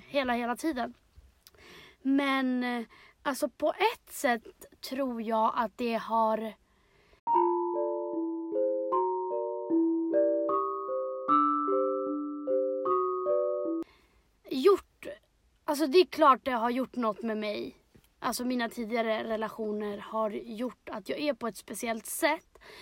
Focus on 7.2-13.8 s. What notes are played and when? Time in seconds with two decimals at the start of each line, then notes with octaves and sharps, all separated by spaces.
7.27 A#5
7.33 F4 A5 B5
7.74 A4 D5
8.13 E4
8.52 G#4 C5
8.92 F#4 A#5 C6
9.31 A#4 D5
9.70 E4
10.10 G4 A#4 D5
10.49 G4 C#6 D#6
10.88 C5
11.28 D4 D6 E6
11.67 G4 C5
12.07 D4
12.47 G4 C5
12.85 F#4 C#6 D#6
13.26 B4 D5
13.65 E4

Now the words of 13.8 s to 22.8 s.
gjort, alltså det är klart det har gjort något med mig. Alltså mina tidigare relationer har gjort att jag är på ett speciellt sätt.